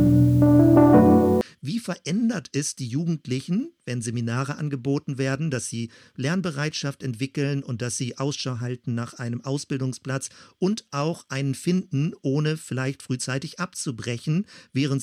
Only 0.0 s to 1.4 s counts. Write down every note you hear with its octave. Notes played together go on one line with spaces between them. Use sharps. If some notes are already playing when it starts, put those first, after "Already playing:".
Already playing: E2 B2 F#3 D4
D4
E4
D4 F#4
F#2 F#3 A3 F#4 B4